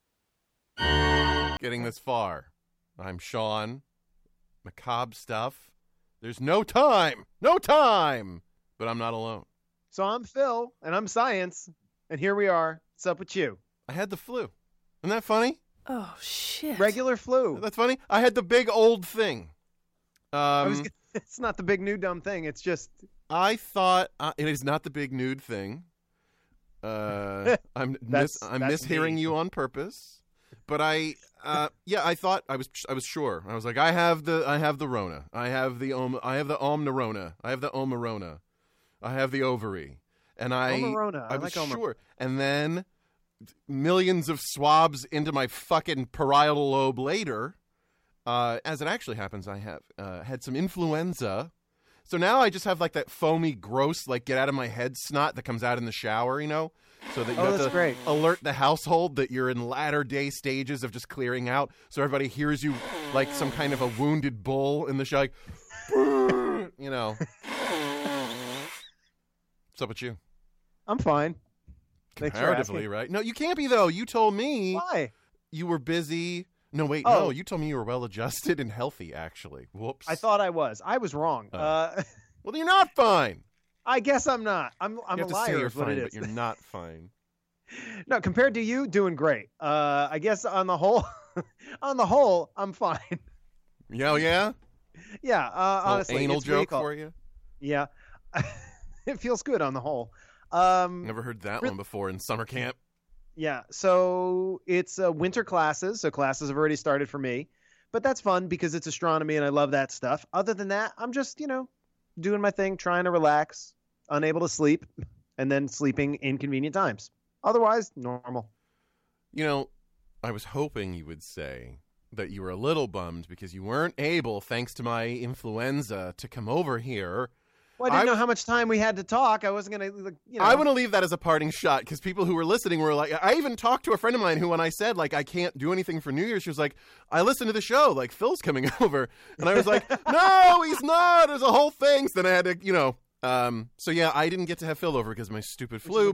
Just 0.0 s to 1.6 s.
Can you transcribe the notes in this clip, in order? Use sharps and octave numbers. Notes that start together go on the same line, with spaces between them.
D2 F#4 A#5 F#6 G6